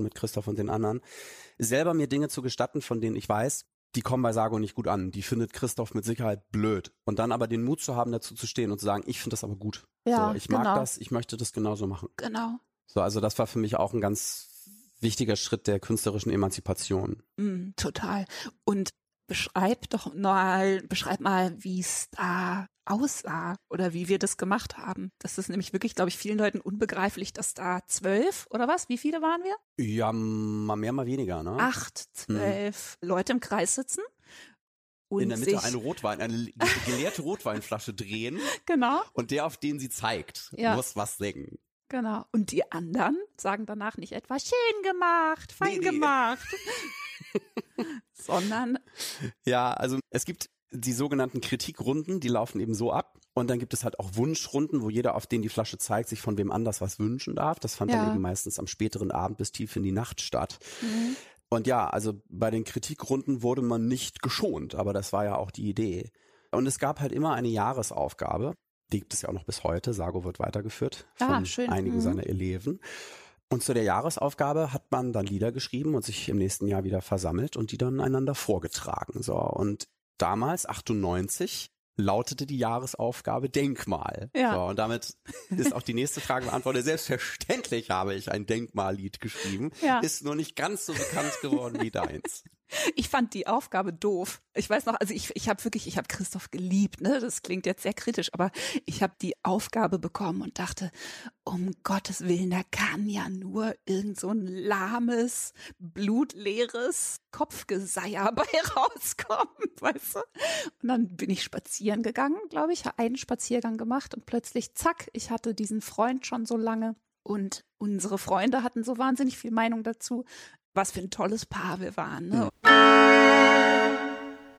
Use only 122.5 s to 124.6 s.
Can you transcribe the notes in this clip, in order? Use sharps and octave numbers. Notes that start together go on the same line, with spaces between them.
A3 C#4 F#5 A#5 E6 A6 G7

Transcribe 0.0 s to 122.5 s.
mit Christoph und den anderen. Selber mir Dinge zu gestatten, von denen ich weiß, die kommen bei Sago nicht gut an. Die findet Christoph mit Sicherheit blöd. Und dann aber den Mut zu haben, dazu zu stehen und zu sagen, ich finde das aber gut. Ja, so, ich mag genau. das, ich möchte das genauso machen. Genau. So, also das war für mich auch ein ganz wichtiger Schritt der künstlerischen Emanzipation. Mm, total. Und beschreib doch mal, beschreib mal, wie es da aussah oder wie wir das gemacht haben. Das ist nämlich wirklich, glaube ich, vielen Leuten unbegreiflich, dass da zwölf oder was? Wie viele waren wir? Ja, mal mehr, mal weniger, ne? Acht, zwölf Leute im Kreis sitzen. Und in der Mitte eine Rotwein, eine ge- geleerte Rotweinflasche drehen Genau, und der, auf den sie zeigt, Ja. muss was singen. Genau. Und die anderen sagen danach nicht etwa schön gemacht, fein Nee, nee. gemacht, sondern Ja, also es gibt die sogenannten Kritikrunden, die laufen eben so ab. Und dann gibt es halt auch Wunschrunden, wo jeder, auf den die Flasche zeigt, sich von wem anders was wünschen darf. Das fand Ja. dann eben meistens am späteren Abend bis tief in die Nacht statt. Und ja, also bei den Kritikrunden wurde man nicht geschont, aber das war ja auch die Idee. Und es gab halt immer eine Jahresaufgabe. Die gibt es ja auch noch bis heute. Sago wird weitergeführt von Ah, schön. einigen Mhm. seiner Eleven. Und zu der Jahresaufgabe hat man dann Lieder geschrieben und sich im nächsten Jahr wieder versammelt und die dann einander vorgetragen. So. Und damals, 98, lautete die Jahresaufgabe Denkmal. Ja. So, und damit ist auch die nächste Frage beantwortet. Selbstverständlich habe ich ein Denkmallied geschrieben. Ja. Ist nur nicht ganz so bekannt geworden wie deins. Ich fand die Aufgabe doof. Ich weiß noch, also ich, ich habe wirklich, ich habe Christoph geliebt, ne? Das klingt jetzt sehr kritisch, aber ich habe die Aufgabe bekommen und dachte, um Gottes Willen, da kann ja nur irgend so ein lahmes, blutleeres Kopfgeseier bei rauskommen, weißt du? Und dann bin ich spazieren gegangen, glaube ich, habe einen Spaziergang gemacht und plötzlich, zack, ich hatte diesen Freund schon so lange und unsere Freunde hatten so wahnsinnig viel Meinung dazu was für ein tolles Paar wir waren ne? Mhm.